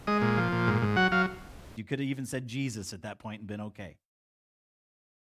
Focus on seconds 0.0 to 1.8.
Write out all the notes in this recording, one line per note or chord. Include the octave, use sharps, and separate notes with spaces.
G#3 D#5
A#2
F3
A#2
G#2
G#2
F#3 F#5
F#3 F5